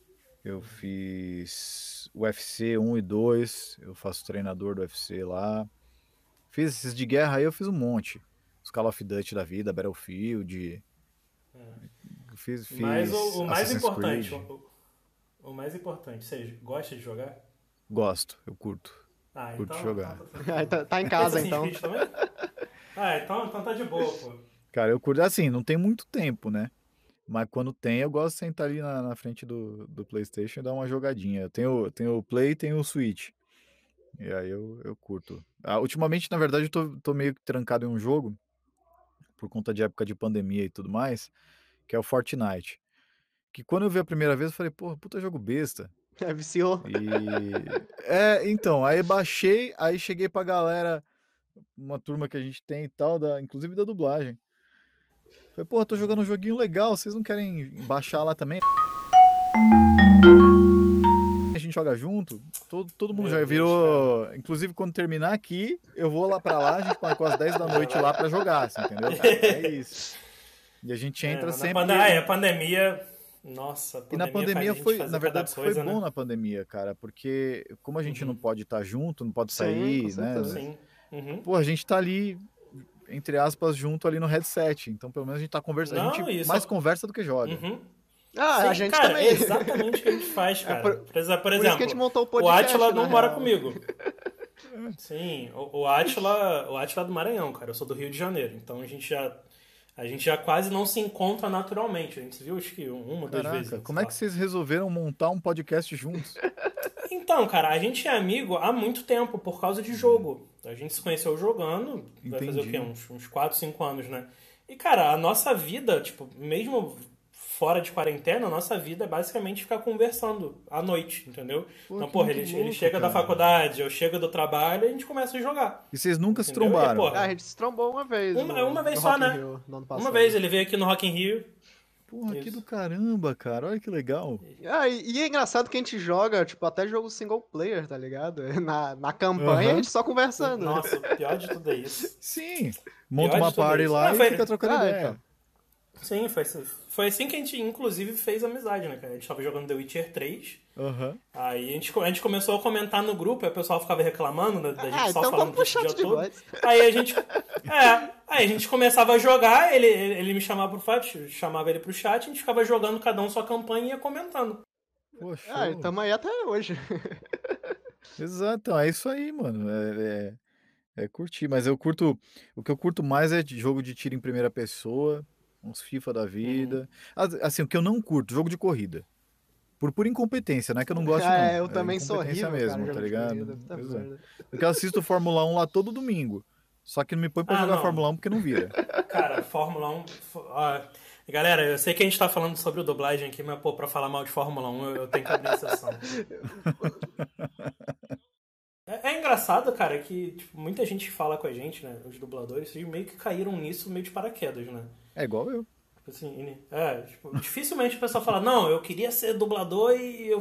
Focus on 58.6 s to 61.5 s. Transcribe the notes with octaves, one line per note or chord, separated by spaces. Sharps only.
C#6
D#6
F#5
A3
E2
G3
F4
C#6
A#5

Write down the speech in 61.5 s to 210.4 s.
A gente joga junto? Todo, todo mundo Meu já Deus, virou. Inclusive, quando terminar aqui, eu vou lá pra lá, a gente marcou às 10 da noite lá pra jogar, assim, entendeu? É isso. E a gente entra É, mas na sempre. pande- Ah, é, a pandemia. Nossa, a E na pandemia gente foi, na verdade, isso coisa, foi bom né? na pandemia, cara, porque como a gente Uhum. não pode estar junto, não pode Sim, sair, com né? Sim. Uhum. Pô, a gente tá ali, entre aspas, junto ali no headset. Então, pelo menos a gente tá conversando. a gente isso- mais conversa do que joga. Uhum. Ah, Sim, a gente cara, também. é exatamente o que a gente faz, cara. por- por, por Por exemplo, isso que a gente montou o o podcast. Atila na não mora real. comigo. Sim, o, o Atila, o Atila é do Maranhão, cara. Eu sou do Rio de Janeiro. Então a gente já a gente já quase não se encontra naturalmente. A gente se viu acho que uma, duas Caraca, vezes. como é que vocês resolveram montar um podcast juntos? Então, cara, a gente é amigo há muito tempo por causa de jogo. A gente se conheceu jogando, vai fazer o Entendi. quê? Uns, uns 4, 5 anos, né? E, cara, a nossa vida, tipo, mesmo fora de quarentena, a nossa vida é basicamente ficar conversando à noite, entendeu? Pô, então, que porra, ele, ele chega da cara. faculdade, eu chego do trabalho e a gente começa a jogar. E vocês nunca se Entendeu? trombaram? E, porra, Ah, a gente se trombou uma vez. Uma- no- uma vez só, Rock né? Rio, Uma vez ele veio aqui no Rock in Rio. Porra, que Isso. do caramba, cara. Olha que legal. Ah, e, e é engraçado que a gente joga, tipo, até jogo single player, tá ligado? Na, na campanha Aham. a gente só conversando. Nossa, o pior de tudo é isso. Sim. Monta Pior uma tudo party isso. lá Ah, e foi- fica trocando Ah, ideia. então. Sim, foi, assim- foi assim que a gente, inclusive, fez amizade, né, cara? A gente tava jogando The Witcher 3. Aham. Aí a gente, a gente começou a comentar no grupo, aí o pessoal ficava reclamando né, da gente Ah, só então falando vamos pro disso o chat dia todo. voz. Aí a gente. É, aí a gente começava a jogar, ele, ele, ele me chamava pro chat, chamava ele pro chat, a gente ficava jogando cada um sua campanha e ia comentando. Poxa. Ah, tamo aí até hoje. Exato, então, é isso aí, mano. É, é, é curtir, mas eu curto. O que eu curto mais é de jogo de tiro em primeira pessoa, uns FIFA da vida. As- Assim, o que eu não curto, jogo de corrida. Por pura incompetência, não é que eu não gosto, ah, eu é também sou horrível, mesmo, cara, tá ligado? corrida, é. Porque eu assisto Fórmula 1 lá todo domingo. Só que não me põe pra Ah, jogar não. Fórmula 1 porque não vira. Cara, Fórmula 1. fo- ó, galera, eu sei que a gente tá falando sobre o dublagem aqui, mas, pô, pra falar mal de Fórmula 1, eu, eu tenho que abrir exceção. É, é engraçado, cara, que tipo, muita gente fala com a gente, né? Os dubladores, eles meio que caíram nisso meio de paraquedas, né? É igual eu. Tipo assim, é, tipo, dificilmente o pessoal fala, não, eu queria ser dublador e eu